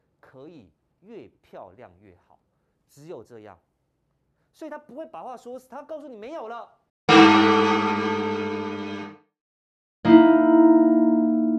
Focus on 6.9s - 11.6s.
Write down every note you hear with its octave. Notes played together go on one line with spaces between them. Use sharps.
G2 A3 A#3
A#3 D#4 E4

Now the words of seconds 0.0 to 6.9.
可以越漂亮越好，只有这样。所以他不会把话说死，他告诉你没有了，